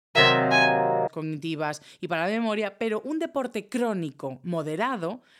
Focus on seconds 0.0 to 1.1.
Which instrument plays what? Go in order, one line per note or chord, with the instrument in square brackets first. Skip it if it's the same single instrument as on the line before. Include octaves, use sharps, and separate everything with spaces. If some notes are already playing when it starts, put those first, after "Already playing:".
[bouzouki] C3 D#3 F#3 A#3 [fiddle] E5
[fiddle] G#5